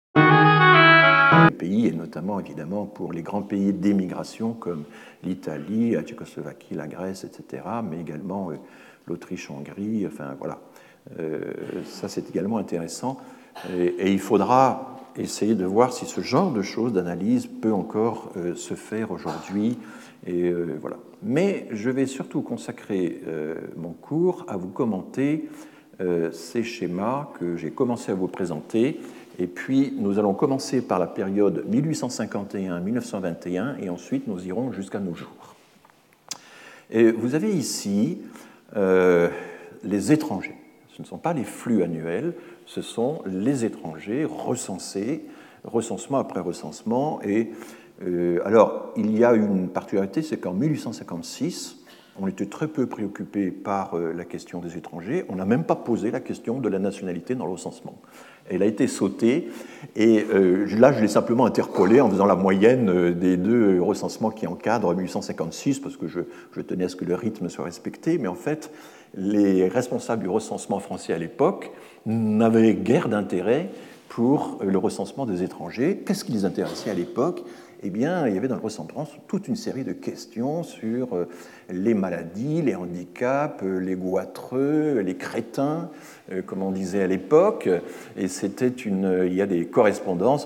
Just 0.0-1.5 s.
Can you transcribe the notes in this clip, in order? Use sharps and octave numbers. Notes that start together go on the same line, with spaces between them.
D#3 F#4
G#4
G#4
F#4
E4
C#4
E3 G#3